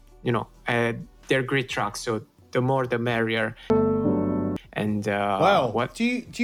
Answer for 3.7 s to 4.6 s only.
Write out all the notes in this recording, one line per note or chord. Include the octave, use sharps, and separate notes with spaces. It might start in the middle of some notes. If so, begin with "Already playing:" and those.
Already playing: G1 A3 A4
G2 F#3 B3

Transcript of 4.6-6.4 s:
And uh, well, what do you do?